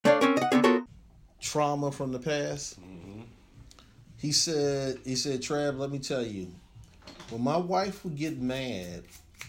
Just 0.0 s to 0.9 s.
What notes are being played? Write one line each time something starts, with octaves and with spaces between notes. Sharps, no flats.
A3 D4 C#5 D5 F5
C4 C#4 A#4
D#5 F#5
D3 B3 C4 G#4
B3 F4 F#4 A4 A#4 C#5